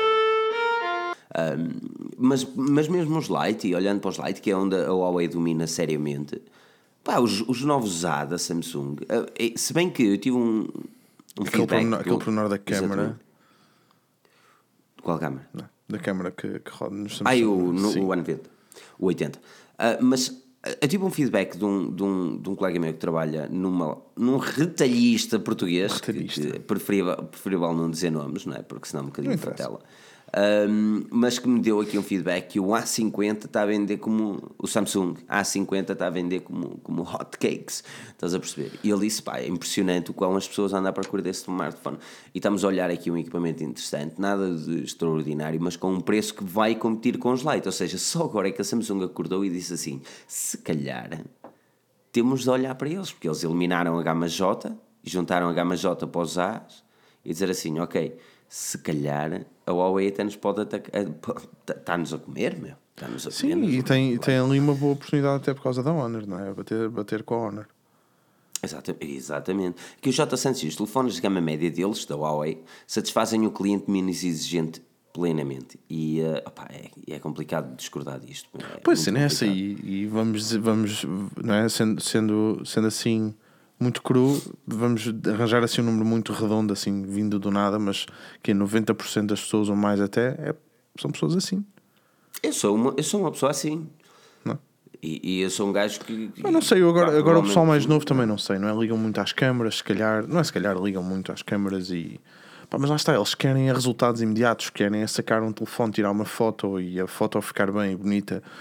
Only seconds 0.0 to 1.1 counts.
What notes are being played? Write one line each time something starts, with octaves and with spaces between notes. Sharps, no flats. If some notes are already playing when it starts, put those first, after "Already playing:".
Already playing: A4
A#4
F4